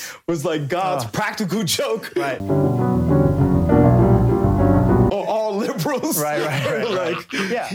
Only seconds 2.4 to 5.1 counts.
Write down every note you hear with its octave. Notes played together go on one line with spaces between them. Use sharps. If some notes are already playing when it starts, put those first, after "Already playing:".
Already playing: G2
D3 G3 C#4 E4
B2
F#3 B3
E2
D3 G3 C#4 F#4
G1
F#2 C#3
E2
B2 A#3 D4
B1
A#2 G3
A#1
A#2 G3
G1
G2 F#3 C#4
B1
A#2 G3 B3 F#4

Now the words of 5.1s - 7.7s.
on all liberals. Right, right, right, right. like, Yeah.